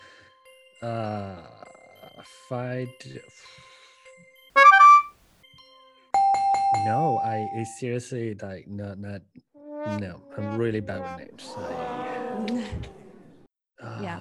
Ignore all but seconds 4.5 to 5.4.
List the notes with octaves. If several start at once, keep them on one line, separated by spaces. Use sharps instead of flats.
C#5
D6
G5
D6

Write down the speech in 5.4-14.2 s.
No, I, I seriously like not not. No, I'm really bad with names. I, Yeah.